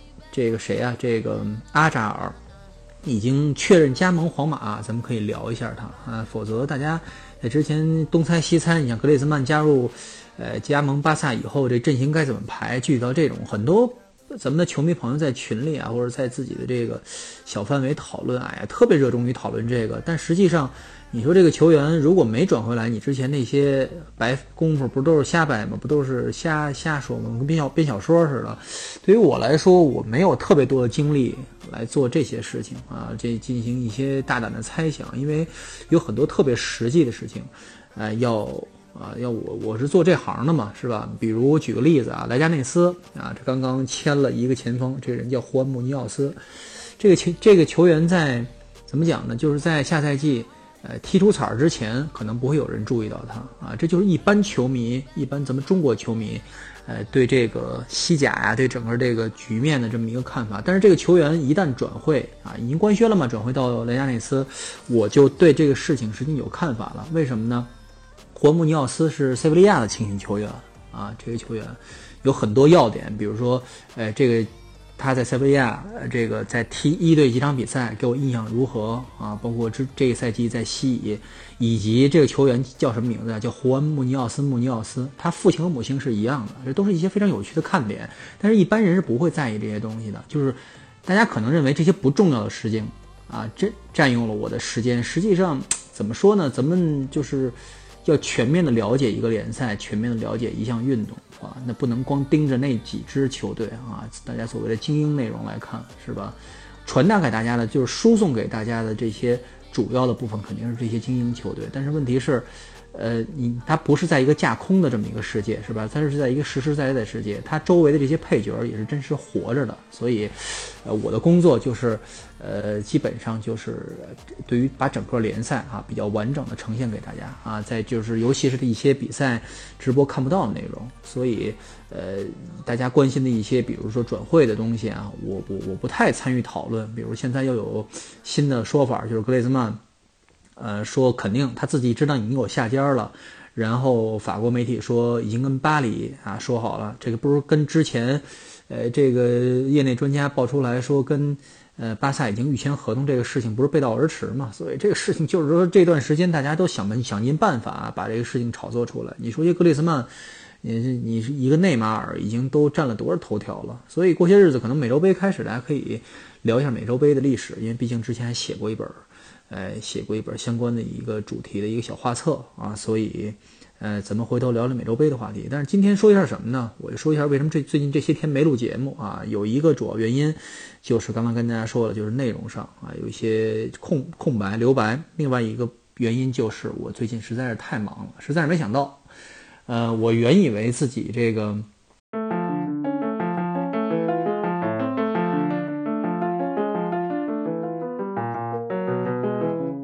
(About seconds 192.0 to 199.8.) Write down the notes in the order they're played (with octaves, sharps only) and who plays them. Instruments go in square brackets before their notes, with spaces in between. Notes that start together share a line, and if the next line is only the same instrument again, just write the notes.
[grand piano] A3
F3
D3
D3
C#4
A3
F3
F3
C#4
A3
E3
F4
G#3
F3
A2
C4
A3
F3
D3
D4
D4
A3
F3
F4
C#4
G#3
F3
F4
D4
A3
E3
F4
B3
G3
A#2
A#2
A#3
F#3
B2
B2
G#3
E3
C#3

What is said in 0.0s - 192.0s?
这个谁啊，这个阿扎尔。已经确认加盟皇马，咱们可以聊一下他啊，否则大家在之前东猜西猜，你像格列兹曼加入，呃，加盟巴萨以后，这阵型该怎么排？具体到这种，很多咱们的球迷朋友在群里啊，或者在自己的这个小范围讨论，哎呀，特别热衷于讨论这个，但实际上。你说这个球员如果没转回来，你之前那些白功夫不都是瞎掰吗？不都是瞎瞎说吗？跟编小编小说似的。对于我来说，我没有特别多的精力来做这些事情啊，这进行一些大胆的猜想，因为有很多特别实际的事情，呃，要啊要我我是做这行的嘛，是吧？比如举个例子啊，莱加内斯啊，这刚刚签了一个前锋，这人叫胡安穆尼奥斯，这个球这个球员在怎么讲呢？就是在下赛季。呃，踢出彩儿之前，可能不会有人注意到他啊，这就是一般球迷，一般咱们中国球迷，呃，对这个西甲呀，对整个这个局面的这么一个看法。但是这个球员一旦转会啊，已经官宣了嘛，转会到莱加内斯，我就对这个事情实际有看法了。为什么呢？霍穆尼奥斯是塞维利亚的青训球员啊，这个球员有很多要点，比如说，呃，这个。他在塞维利亚，呃，这个在踢一队几场比赛，给我印象如何啊？包括这这个赛季在西乙，以及这个球员叫什么名字啊？叫胡安穆尼奥斯。穆尼奥斯，他父亲和母亲是一样的，这都是一些非常有趣的看点。但是，一般人是不会在意这些东西的。就是大家可能认为这些不重要的事情啊，这占用了我的时间。实际上，怎么说呢？咱们就是要全面的了解一个联赛，全面的了解一项运动。啊，那不能光盯着那几支球队啊，大家所谓的精英内容来看，是吧？传达给大家的，就是输送给大家的这些主要的部分，肯定是这些精英球队。但是问题是。呃，你它不是在一个架空的这么一个世界，是吧？它是在一个实实在在的世界，它周围的这些配角也是真实活着的。所以，呃，我的工作就是，呃，基本上就是对于把整个联赛啊比较完整的呈现给大家啊，在就是尤其是的一些比赛直播看不到的内容。所以，呃，大家关心的一些，比如说转会的东西啊，我我我不太参与讨论。比如现在又有新的说法，就是格雷兹曼。呃，说肯定他自己知道已经有下家了，然后法国媒体说已经跟巴黎啊说好了，这个不是跟之前，呃，这个业内专家爆出来说跟呃巴萨已经预签合同这个事情不是背道而驰嘛？所以这个事情就是说这段时间大家都想办想尽办法把这个事情炒作出来。你说这格列斯曼，你你是一个内马尔已经都占了多少头条了？所以过些日子可能美洲杯开始，大家可以聊一下美洲杯的历史，因为毕竟之前还写过一本。呃，写过一本相关的一个主题的一个小画册啊，所以，呃，咱们回头聊聊美洲杯的话题。但是今天说一下什么呢？我就说一下为什么这最近这些天没录节目啊。有一个主要原因，就是刚刚跟大家说了，就是内容上啊有一些空空白留白。另外一个原因就是我最近实在是太忙了，实在是没想到。呃，我原以为自己这个